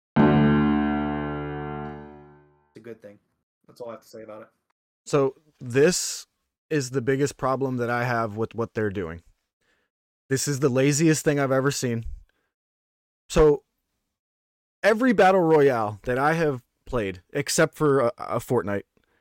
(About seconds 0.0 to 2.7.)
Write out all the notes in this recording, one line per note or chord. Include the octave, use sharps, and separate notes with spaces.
D2 D3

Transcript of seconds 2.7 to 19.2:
a good thing. That's all I have to say about it. So this is the biggest problem that I have with what they're doing. This is the laziest thing I've ever seen. So every battle royale that I have played, except for a, a Fortnite,